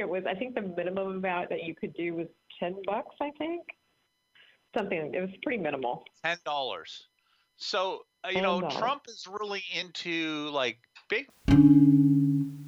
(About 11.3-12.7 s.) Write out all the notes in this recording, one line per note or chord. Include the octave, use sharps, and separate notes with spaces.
D3 C#4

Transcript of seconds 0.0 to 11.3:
it was. I think the minimum amount that you could do was ten bucks. I think something. It was pretty minimal. Ten dollars. So uh, you know, $10. Trump is really into like Big